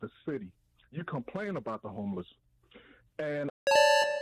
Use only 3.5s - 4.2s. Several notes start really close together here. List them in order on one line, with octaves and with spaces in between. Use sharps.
C#5 A5 D5